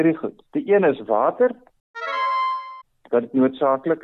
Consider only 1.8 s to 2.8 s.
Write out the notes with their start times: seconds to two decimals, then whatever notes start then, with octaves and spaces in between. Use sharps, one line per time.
1.96 A#4
2.01 E5
2.07 C#5
2.12 C6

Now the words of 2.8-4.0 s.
wat noodsaaklik